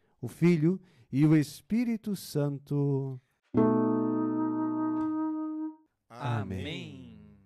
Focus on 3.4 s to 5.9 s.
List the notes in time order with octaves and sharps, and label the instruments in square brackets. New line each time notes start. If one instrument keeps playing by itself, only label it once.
[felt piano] B2 A3 [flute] D#4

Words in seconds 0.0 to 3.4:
o Filho e o Espírito Santo.